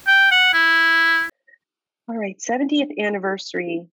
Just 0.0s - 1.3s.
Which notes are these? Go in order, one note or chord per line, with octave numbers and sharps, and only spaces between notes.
G5
F#5
E4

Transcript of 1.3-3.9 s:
All right, 70th anniversary.